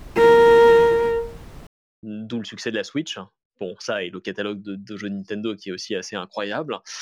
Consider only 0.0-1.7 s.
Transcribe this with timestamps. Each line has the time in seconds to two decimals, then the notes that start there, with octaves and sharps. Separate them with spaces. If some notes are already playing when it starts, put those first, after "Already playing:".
0.17 A#4